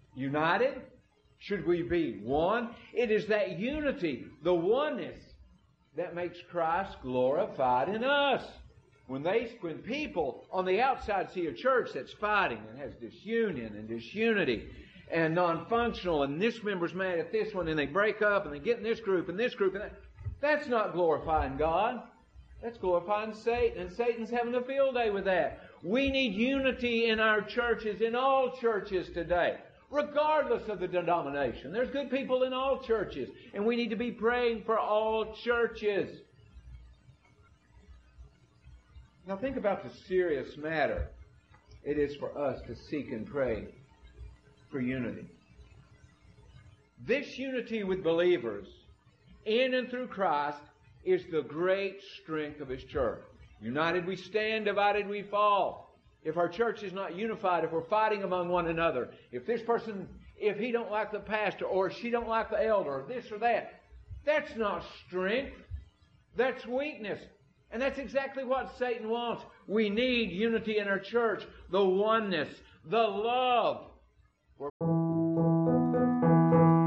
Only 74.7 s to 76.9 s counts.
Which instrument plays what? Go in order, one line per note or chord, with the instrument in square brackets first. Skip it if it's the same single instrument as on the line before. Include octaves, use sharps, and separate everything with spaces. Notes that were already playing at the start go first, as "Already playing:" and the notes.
[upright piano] E3
E4
E3
B3
B3
E3
E3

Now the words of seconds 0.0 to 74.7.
united? Should we be one? It is that unity, the oneness, that makes Christ glorified in us. When they, when people on the outside see a church that's fighting and has disunion and disunity and non-functional and this member's mad at this one and they break up and they get in this group and this group and that, that's not glorifying God. That's glorifying Satan and Satan's having a field day with that. We need unity in our churches, in all churches today regardless of the denomination. There's good people in all churches, and we need to be praying for all churches. Now think about the serious matter it is for us to seek and pray for unity. This unity with believers in and through Christ is the great strength of His church. United we stand, divided we fall. If our church is not unified, if we're fighting among one another, if this person, if he don't like the pastor, or she don't like the elder, or this or that, that's not strength. That's weakness. And that's exactly what Satan wants. We need unity in our church, the oneness, the love. For